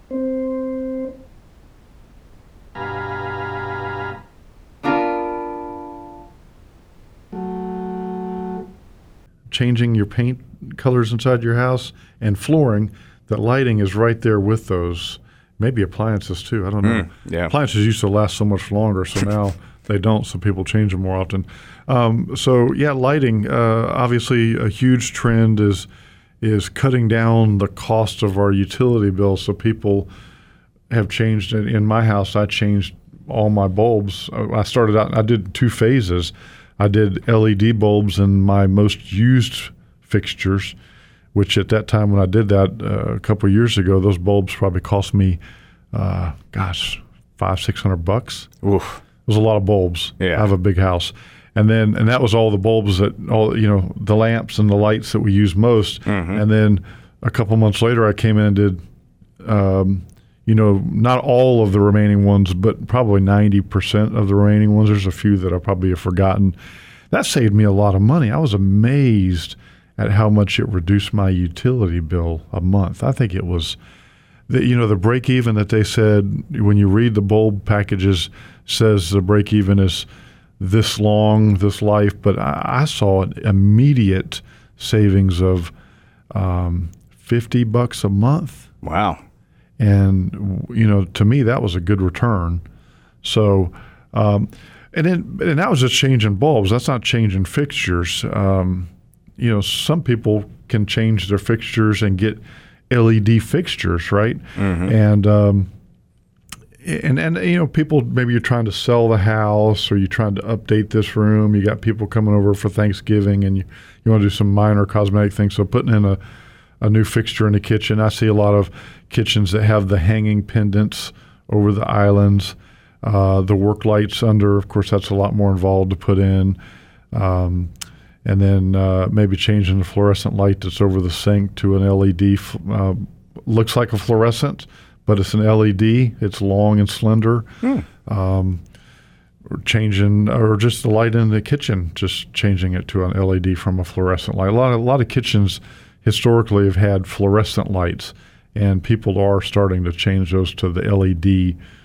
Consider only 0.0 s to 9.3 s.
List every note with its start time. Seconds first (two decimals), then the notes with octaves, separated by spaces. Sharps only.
0.11 C4 C5
2.75 G2 B2 F5 G#5 A#5 B5
4.83 B3 D4 F4 A#4
7.32 F#3 A3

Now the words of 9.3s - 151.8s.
changing your paint colors inside your house and flooring, that lighting is right there with those. Maybe appliances too. I don't know. yeah. Appliances used to last so much longer, so now they don't. So people change them more often. Um, so yeah, lighting. Uh, obviously, a huge trend is is cutting down the cost of our utility bills. So people have changed in, in my house. I changed all my bulbs. I started out. I did two phases. I did LED bulbs in my most used fixtures, which at that time when I did that uh, a couple of years ago, those bulbs probably cost me, uh, gosh, five six hundred bucks. Oof. It was a lot of bulbs. Yeah. I have a big house. And then and that was all the bulbs that all you know, the lamps and the lights that we use most. And then a couple months later I came in and did um, you know, not all of the remaining ones, but probably 90% of the remaining ones. There's a few that I probably have forgotten. That saved me a lot of money. I was amazed at how much it reduced my utility bill a month. I think it was the, you know the break even that they said when you read the bulb packages says the break even is this long this life but i, I saw an immediate savings of um, 50 bucks a month. Wow. and you know to me that was a good return. So um, and then and that was just changing bulbs. That's not changing fixtures. Um, you know some people can change their fixtures and get led fixtures right? And um, and and you know people maybe you're trying to sell the house or you're trying to update this room. You got people coming over for thanksgiving and you, you want to do some minor cosmetic things. So putting in a, a new fixture in the kitchen. I see a lot of kitchens that have the hanging pendants over the islands. Uh, the work lights under of course that's a lot more involved to put in. Um, and then uh, maybe changing the fluorescent light that's over the sink to an led uh, looks like a fluorescent but it's an LED. It's long and slender. Um, changing, or just the light in the kitchen, just changing it to an LED from a fluorescent light. A lot, of, a lot of kitchens historically have had fluorescent lights, and people are starting to change those to the LED